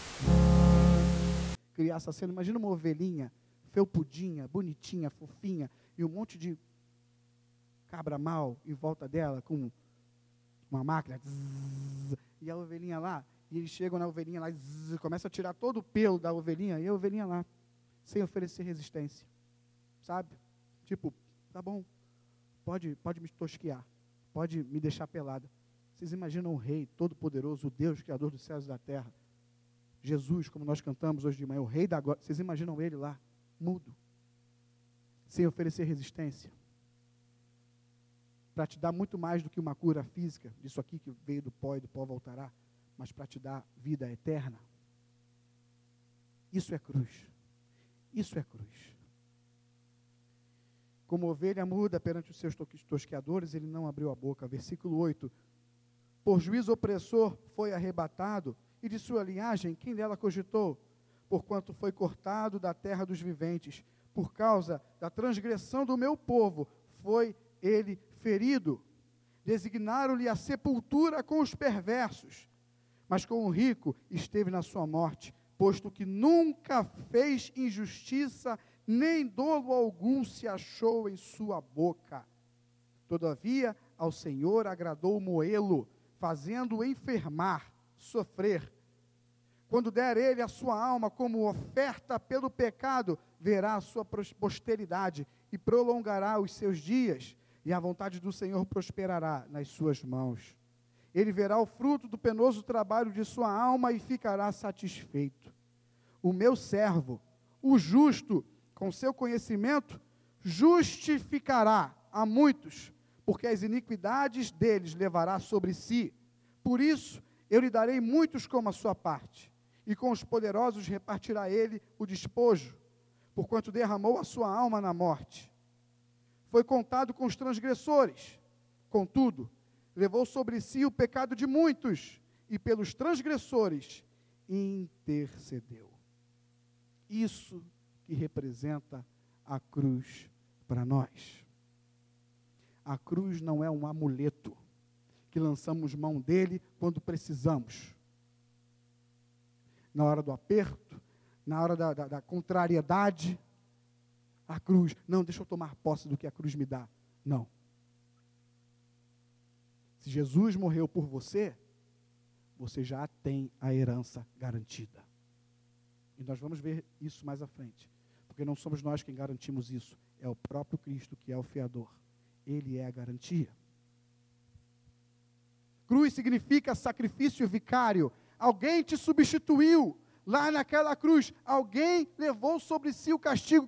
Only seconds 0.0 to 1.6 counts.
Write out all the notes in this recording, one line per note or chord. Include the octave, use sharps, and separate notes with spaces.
C#2 F3